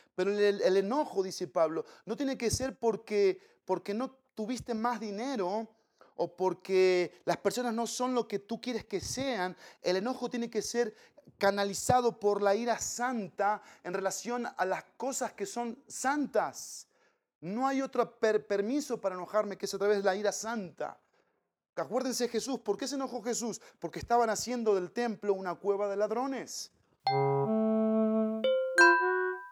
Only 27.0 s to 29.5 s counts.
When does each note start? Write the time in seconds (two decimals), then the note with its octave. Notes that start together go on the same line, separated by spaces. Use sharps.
27.07 C#3 G5
27.46 A3
28.44 C5
28.78 F4 B5 G6
28.99 F#4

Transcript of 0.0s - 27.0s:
pero el, enojo, dice Pablo, no tiene que ser porque, porque no tuviste más dinero o porque las personas no son lo que tú quieres que sean. El enojo tiene que ser canalizado por la ira santa en relación a las cosas que son santas. No hay otro permiso para enojarme que es a través de la ira santa. Acuérdense Jesús, ¿por qué se enojó Jesús? Porque estaban haciendo del templo una cueva de ladrones.